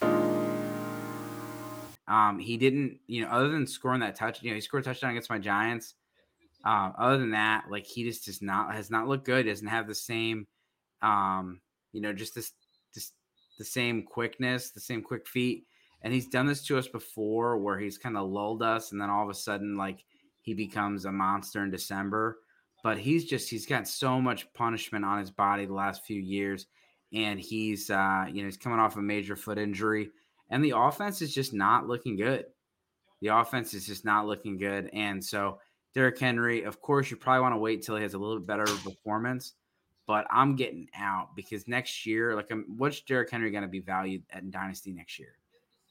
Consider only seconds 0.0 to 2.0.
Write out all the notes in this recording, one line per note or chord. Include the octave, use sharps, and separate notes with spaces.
A#2 D#3 G#3 D4 D#4 F4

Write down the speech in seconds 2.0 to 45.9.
Um, he didn't, you know, other than scoring that touch, you know, he scored a touchdown against my Giants. Um, other than that, like he just does not has not looked good. Doesn't have the same, um, you know, just this, just the same quickness, the same quick feet. And he's done this to us before, where he's kind of lulled us, and then all of a sudden, like he becomes a monster in December. But he's just he's got so much punishment on his body the last few years and he's uh, you know he's coming off a major foot injury, and the offense is just not looking good. The offense is just not looking good, and so Derrick Henry, of course, you probably want to wait till he has a little bit better performance. But I'm getting out because next year, like, um, what's Derrick Henry going to be valued at Dynasty next year?